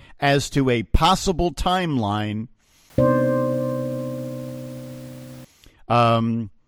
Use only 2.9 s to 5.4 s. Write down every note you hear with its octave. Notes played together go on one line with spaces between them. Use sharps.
C3 B3 D#4 C5 D5